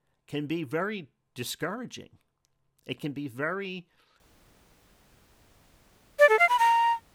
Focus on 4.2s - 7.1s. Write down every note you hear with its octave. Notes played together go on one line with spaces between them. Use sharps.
D5
A4
F5
B5
A#5